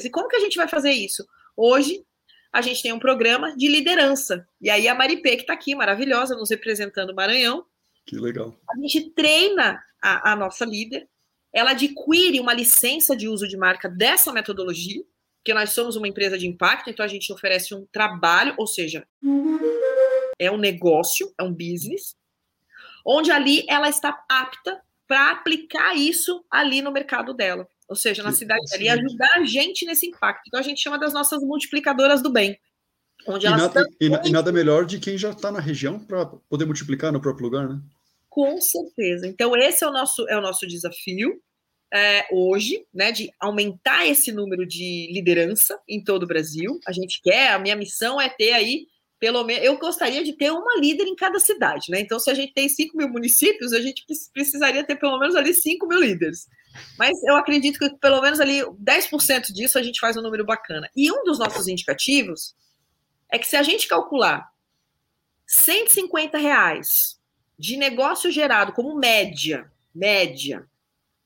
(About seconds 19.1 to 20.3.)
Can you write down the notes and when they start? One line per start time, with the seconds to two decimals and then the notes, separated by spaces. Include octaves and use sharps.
19.23 C#4
19.43 D#4
19.61 A#4
19.81 C5
19.95 C5
20.09 C5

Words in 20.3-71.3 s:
é um negócio, é um business, onde ali ela está apta para aplicar isso ali no mercado dela. Ou seja, na cidade ali, ajudar a gente nesse impacto. Então a gente chama das nossas multiplicadoras do bem. Onde e, nada, e, e, nada melhor de quem já está na região para poder multiplicar no próprio lugar, né? Com certeza. Então, esse é o nosso, é o nosso desafio é, hoje, né? De aumentar esse número de liderança em todo o Brasil. A gente quer, a minha missão é ter aí, pelo menos, eu gostaria de ter uma líder em cada cidade, né? Então, se a gente tem 5 mil municípios, a gente precisaria ter pelo menos ali 5 mil líderes. Mas eu acredito que pelo menos ali 10% disso a gente faz um número bacana. E um dos nossos indicativos é que se a gente calcular 150 reais de negócio gerado como média, média,